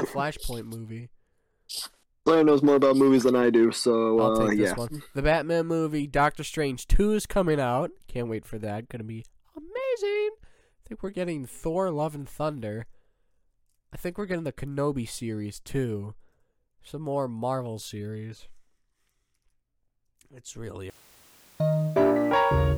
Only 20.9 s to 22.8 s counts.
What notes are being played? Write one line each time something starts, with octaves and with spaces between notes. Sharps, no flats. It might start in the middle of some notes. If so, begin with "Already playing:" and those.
D#3 D#5
A#2 D4 G4 D5 E5 B5
B6
A#4 C#5 G5 A#5 B5
A1 D#2 C#3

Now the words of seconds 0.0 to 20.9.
the Flashpoint movie. Blaine knows more about movies than I do, so I'll uh, take this yeah. one. The Batman movie, Doctor Strange Two is coming out. Can't wait for that. Gonna be amazing. I think we're getting Thor: Love and Thunder. I think we're getting the Kenobi series too. Some more Marvel series. It's really